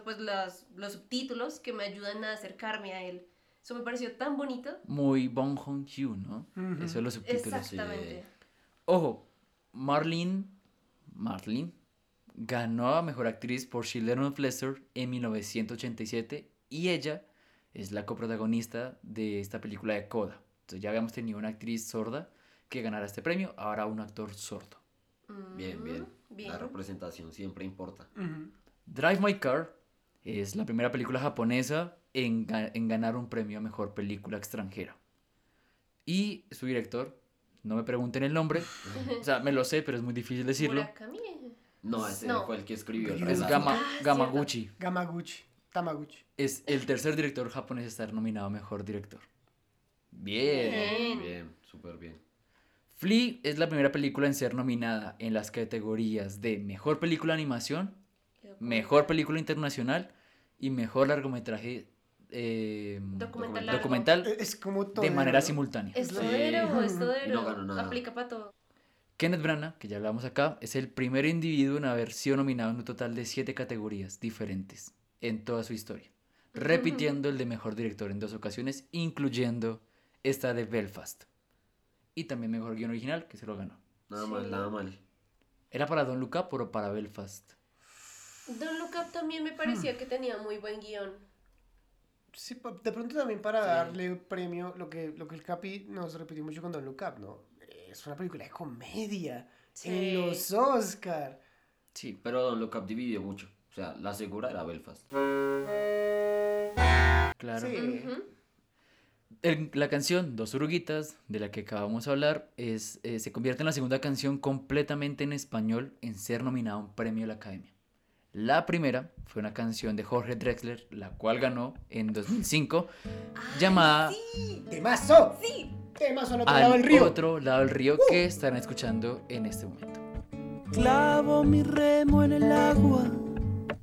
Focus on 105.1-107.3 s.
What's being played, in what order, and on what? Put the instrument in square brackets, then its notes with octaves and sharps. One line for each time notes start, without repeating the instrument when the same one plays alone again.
[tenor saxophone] C#3
G#3
[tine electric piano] D#2 [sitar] C3 F3 B3 [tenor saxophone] B4